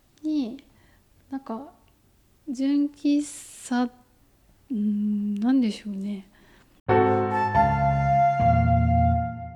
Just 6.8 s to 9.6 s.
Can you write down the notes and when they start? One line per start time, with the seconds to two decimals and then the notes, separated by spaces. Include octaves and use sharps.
6.88 G#2 C4 F#4 A4
7.32 A5
7.55 C#2 F5 A5
8.39 E2 A#2 A#3